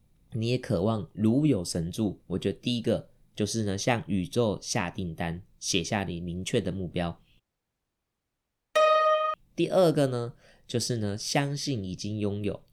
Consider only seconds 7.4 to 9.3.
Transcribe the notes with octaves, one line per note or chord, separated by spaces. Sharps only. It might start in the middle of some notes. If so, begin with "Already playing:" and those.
D#5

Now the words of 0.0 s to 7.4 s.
你也渴望如有神助，我觉得第一个就是呢，向宇宙下订单，写下你明确的目标。